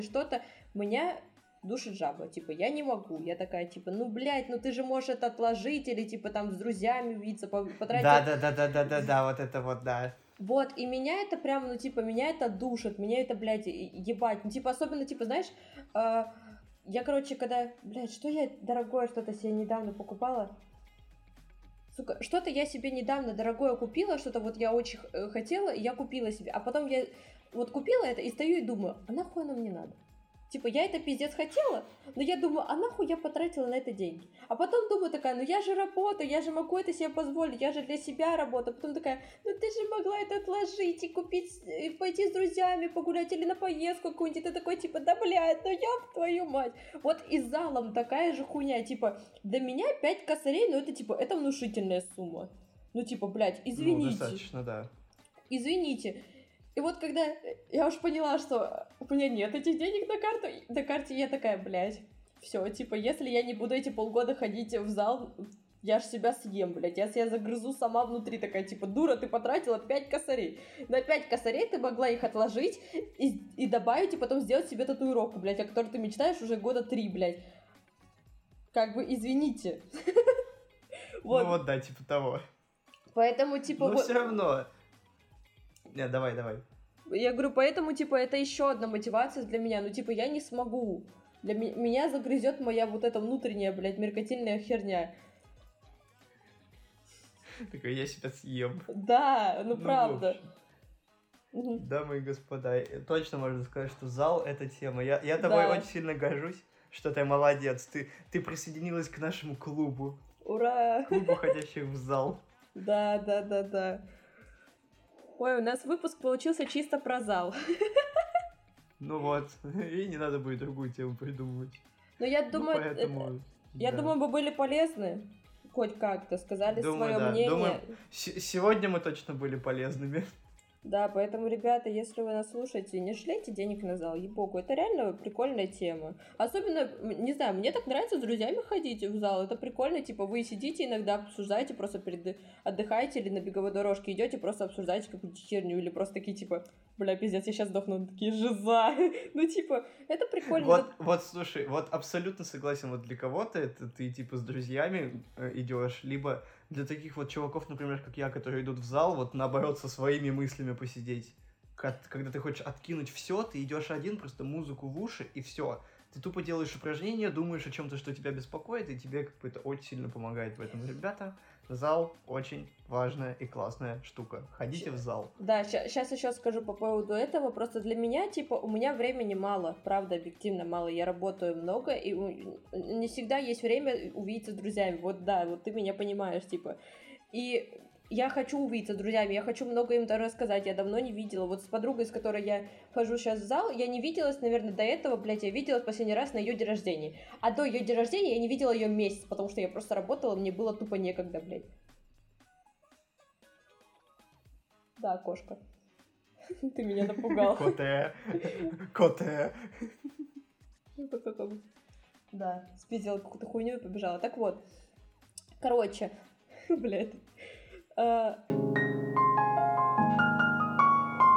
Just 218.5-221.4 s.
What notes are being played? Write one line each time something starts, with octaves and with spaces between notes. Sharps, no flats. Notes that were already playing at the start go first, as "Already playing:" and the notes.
Already playing: C3 D#3 G#3 C#4
A#6
C6
G#5
F5
C6
G#2 D#3 A#3 D#4 G#5
F6
F6
D#6
C#6
C6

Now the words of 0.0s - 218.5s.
что-то, меня душит жаба, типа, я не могу, я такая, типа, ну, блядь, ну ты же можешь это отложить, или, типа, там, с друзьями увидеться, потратить... Да-да-да-да-да-да, вот это вот, да. Вот, и меня это прям, ну, типа, меня это душит, меня это, блядь, ебать, ну, типа, особенно, типа, знаешь, э, я, короче, когда, блядь, что я дорогое что-то себе недавно покупала, сука, что-то я себе недавно дорогое купила, что-то вот я очень э, хотела, и я купила себе, а потом я вот купила это и стою и думаю, а нахуй оно мне надо? Типа, я это пиздец хотела, но я думаю, а нахуй я потратила на это деньги? А потом думаю такая, ну я же работаю, я же могу это себе позволить, я же для себя работаю. Потом такая, ну ты же могла это отложить и купить, и пойти с друзьями погулять или на поездку какую-нибудь. И ты такой, типа, да блядь, ну я твою мать. Вот и с залом такая же хуйня, типа, для меня 5 косарей, ну это типа, это внушительная сумма. Ну типа, блядь, ну, извините. Ну, достаточно, да. Извините. И вот когда я уж поняла, что у меня нет этих денег на карту, на карте я такая, блядь, все, типа, если я не буду эти полгода ходить в зал, я ж себя съем, блядь, я себя загрызу сама внутри, такая, типа, дура, ты потратила 5 косарей. На 5 косарей ты могла их отложить и, и добавить, и потом сделать себе татуировку, блядь, о которой ты мечтаешь уже года три, блядь. Как бы, извините. Вот. Ну вот, да, типа того. Поэтому, типа... Но вот... все равно, нет, давай, давай. Я говорю, поэтому, типа, это еще одна мотивация для меня. Ну, типа, я не смогу Для ми- меня загрызет моя вот эта внутренняя, блядь, меркантильная херня. Такой, я себя съем. Да, ну, Ну, правда. Мгм. Дамы и господа, э, точно можно сказать, что зал— это тема. Я, я тобой Да. очень сильно горжусь, что ты молодец. Ты, ты присоединилась к нашему клубу. Ура! Клубу ходящих в зал. Да, да, да, да. Ой, у нас выпуск получился чисто про зал. Ну вот, и не надо будет другую тему придумывать. Но я Ну, думаю, поэтому, это- я да. думаю, мы были полезны. Хоть как-то сказали Думаю, свое да. мнение. Думаю, сегодня мы точно были полезными. Да, поэтому, ребята, если вы нас слушаете, не жалейте денег на зал, ебогу, это реально прикольная тема. Особенно, не знаю, мне так нравится с друзьями ходить в зал, это прикольно, типа, вы сидите иногда, обсуждаете, просто перед отдыхаете или на беговой дорожке идете, просто обсуждаете какую-то херню, или просто такие, типа, бля, пиздец, я сейчас сдохну, такие, жиза. Ну, типа, это прикольно. Вот, вот, слушай, вот абсолютно согласен, вот для кого-то это ты типа с друзьями э, идешь, либо для таких вот чуваков, например, как я, которые идут в зал, вот наоборот со своими мыслями посидеть. Когда ты хочешь откинуть все, ты идешь один, просто музыку в уши и все. Ты тупо делаешь упражнения, думаешь о чем-то, что тебя беспокоит, и тебе как бы это очень сильно помогает в этом. Ребята, зал очень важная и классная штука. Ходите в зал. Да, сейчас еще скажу по поводу этого. Просто для меня, типа, у меня времени мало, правда, объективно мало. Я работаю много, и не всегда есть время увидеться с друзьями. Вот да, вот ты меня понимаешь, типа. И я хочу увидеться с друзьями, я хочу много им рассказать, я давно не видела. Вот с подругой, с которой я хожу сейчас в зал, я не виделась, наверное, до этого, блядь, я виделась последний раз на ее день рождения. А до ее день рождения я не видела ее месяц, потому что я просто работала, мне было тупо некогда, блядь. Да, кошка. Ты меня напугал. Коте. Коте. Да, спиздила какую-то хуйню и побежала. Так вот, короче, блядь. А,